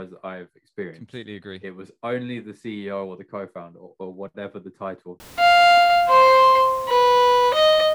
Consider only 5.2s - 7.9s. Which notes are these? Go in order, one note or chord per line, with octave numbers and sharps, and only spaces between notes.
F5
C5 C6
B4
D#5